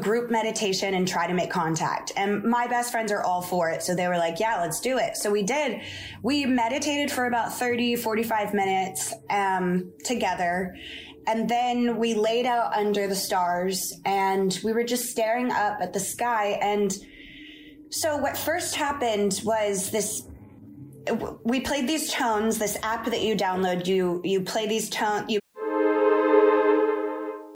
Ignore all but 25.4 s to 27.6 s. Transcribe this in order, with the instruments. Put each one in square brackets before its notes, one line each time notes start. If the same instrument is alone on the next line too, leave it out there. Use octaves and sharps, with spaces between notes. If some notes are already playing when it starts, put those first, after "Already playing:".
[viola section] D#4 G#4 A4 C5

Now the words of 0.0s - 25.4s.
group meditation and try to make contact. And my best friends are all for it so they were like yeah let's do it. So we did. We meditated for about 30 45 minutes um, together. And then we laid out under the stars and we were just staring up at the sky. And so what first happened was this we played these tones this app that you download you you play these tone you